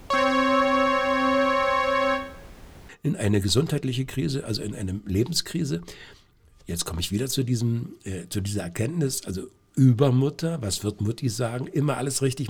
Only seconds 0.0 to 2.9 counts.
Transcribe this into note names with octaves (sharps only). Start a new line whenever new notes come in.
C4 C#5